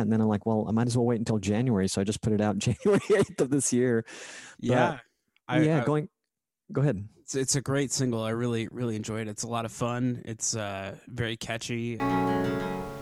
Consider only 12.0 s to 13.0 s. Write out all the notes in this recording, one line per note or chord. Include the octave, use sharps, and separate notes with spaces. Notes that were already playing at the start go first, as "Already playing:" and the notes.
Already playing: B2 F#3 A3 C#4
F#2
G#3
C#3
F#2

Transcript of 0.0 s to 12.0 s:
And then i'm like well i might as well wait until january. So i just put it out january 8th of this year. Yeah. I, yeah I, going go ahead it's, it's a great single. I really really enjoyed it. It's a lot of fun. It's uh, very catchy.